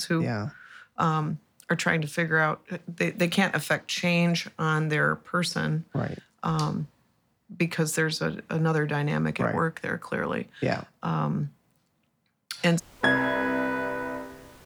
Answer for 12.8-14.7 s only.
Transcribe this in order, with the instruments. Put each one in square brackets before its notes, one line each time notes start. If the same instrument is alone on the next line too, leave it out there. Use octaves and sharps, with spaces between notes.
[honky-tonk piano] C2 G#6 [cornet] B4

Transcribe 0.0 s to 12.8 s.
who Yeah. Are trying to figure out they, they can't affect change on their person Right. because there's a, another dynamic at Right. work there clearly Yeah. and